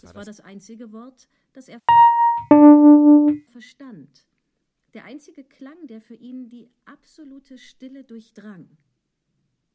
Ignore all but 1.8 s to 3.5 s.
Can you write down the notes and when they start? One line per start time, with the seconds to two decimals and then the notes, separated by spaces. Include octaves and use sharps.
1.89 A#5
2.51 D4